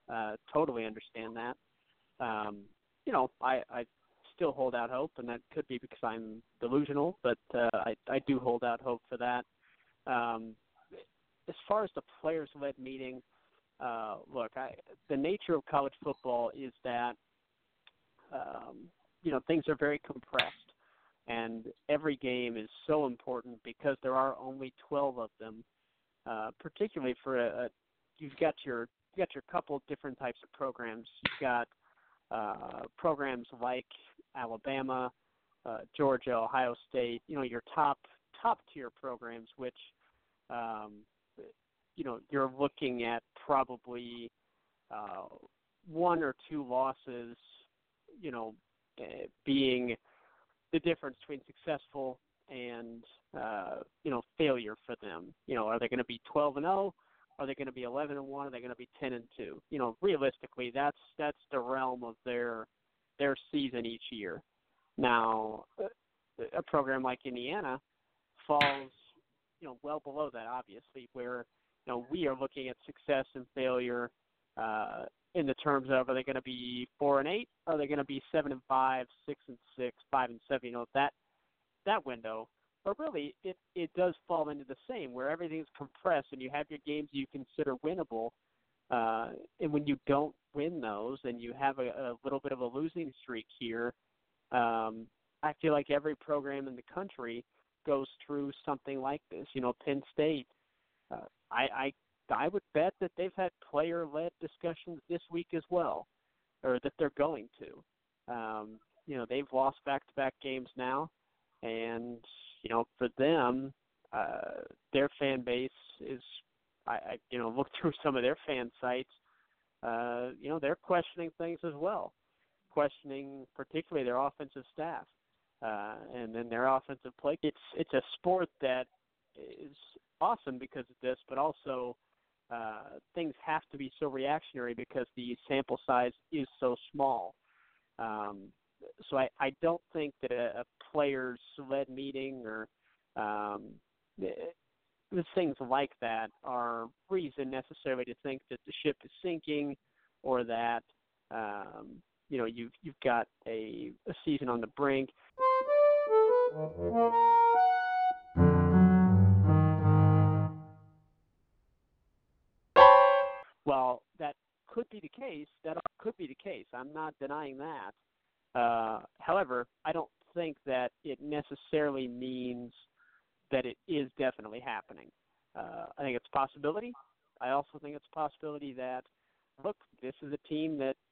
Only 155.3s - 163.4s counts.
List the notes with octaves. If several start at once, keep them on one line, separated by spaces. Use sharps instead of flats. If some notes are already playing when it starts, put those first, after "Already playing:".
C5
D5
A4
B4
D#3
F2
A#3
A#4
F#5
F2 D3
F#3
G2
D#3
G#2 D#3
C5 C#5 G5 A5 B5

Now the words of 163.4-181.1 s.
Well, that could be the case. That could be the case. I'm not denying that. Uh, however, I don't think that it necessarily means that it is definitely happening. Uh, I think it's a possibility. I also think it's a possibility that, look, this is a team that